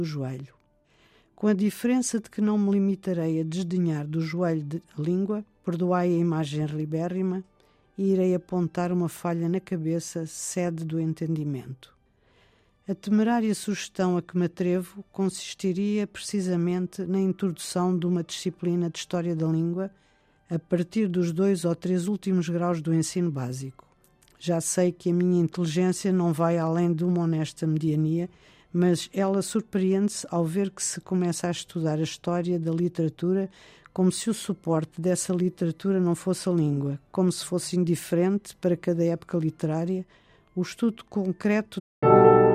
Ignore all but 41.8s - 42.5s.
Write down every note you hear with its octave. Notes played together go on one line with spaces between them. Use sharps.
B1 B2 G3 A4
A4